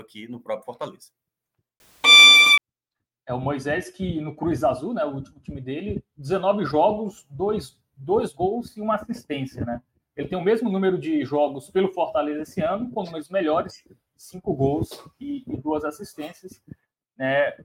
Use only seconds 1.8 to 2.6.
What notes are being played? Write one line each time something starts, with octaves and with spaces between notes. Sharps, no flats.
D6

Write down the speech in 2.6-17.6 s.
É o Moisés que no Cruz Azul, né, o último time dele, 19 jogos, dois, dois gols e uma assistência, né? Ele tem o mesmo número de jogos pelo Fortaleza esse ano, com números melhores, cinco gols e, e duas assistências. né,